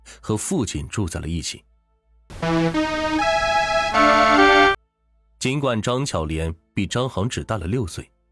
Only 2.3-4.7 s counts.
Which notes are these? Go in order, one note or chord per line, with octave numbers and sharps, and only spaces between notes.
E3
D#4
E5 G#5
A3 D4 F5 C#7
G4